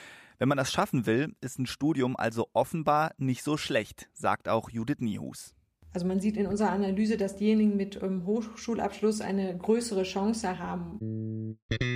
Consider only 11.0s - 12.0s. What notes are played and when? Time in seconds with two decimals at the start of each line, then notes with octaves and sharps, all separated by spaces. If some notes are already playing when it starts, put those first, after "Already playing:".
Already playing: A2
11.71 A2
11.81 B2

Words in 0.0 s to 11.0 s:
Wenn man das schaffen will, ist ein Studium also offenbar nicht so schlecht, sagt auch Judith Niehus. Also man sieht in unserer Analyse, dass diejenigen mit ähm, Hochschulabschluss eine größere Chance haben